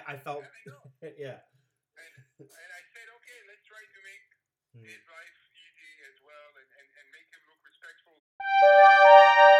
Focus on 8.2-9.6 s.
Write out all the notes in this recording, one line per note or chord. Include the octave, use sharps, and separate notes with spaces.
G5
D5
G5
A#5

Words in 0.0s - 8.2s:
I felt yeah. And, and I said, okay, let's try to make Mm. his life easy as well and, and, and make him look respectful